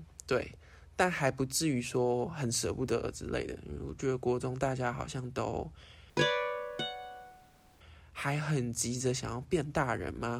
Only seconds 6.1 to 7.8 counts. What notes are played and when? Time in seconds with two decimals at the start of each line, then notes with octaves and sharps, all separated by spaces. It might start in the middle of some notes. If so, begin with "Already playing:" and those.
6.17 B4 C#5 D5
6.79 F#5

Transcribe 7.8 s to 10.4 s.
还很急着想要变大人吗？